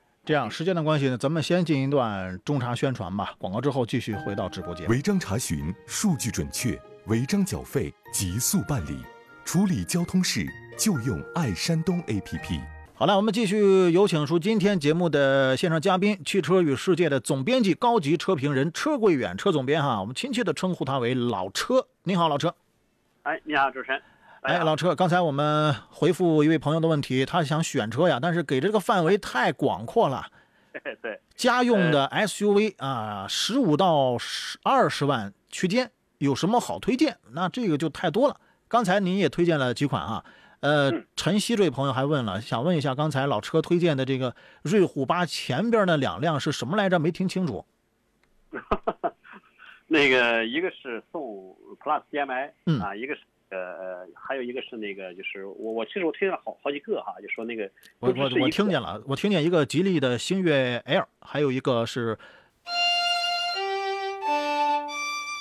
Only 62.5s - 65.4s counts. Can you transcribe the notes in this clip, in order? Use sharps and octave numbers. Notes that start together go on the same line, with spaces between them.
F5 F6
G4
D4 A5
D6